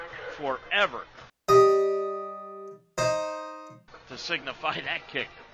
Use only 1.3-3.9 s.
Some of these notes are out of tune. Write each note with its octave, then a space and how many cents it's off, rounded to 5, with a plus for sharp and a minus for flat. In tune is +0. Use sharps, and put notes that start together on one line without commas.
G3 +0 D#5 +0
D#4 +0 C5 +5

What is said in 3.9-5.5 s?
to signify that kick